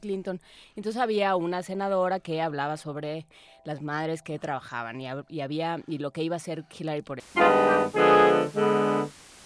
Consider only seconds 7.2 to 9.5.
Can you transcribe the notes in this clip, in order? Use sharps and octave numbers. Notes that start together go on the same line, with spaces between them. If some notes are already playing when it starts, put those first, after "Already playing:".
G2 D#3 G#3 B3 F4
G4
D3 F3 G#3 B3 G#4
D3 G#3 B3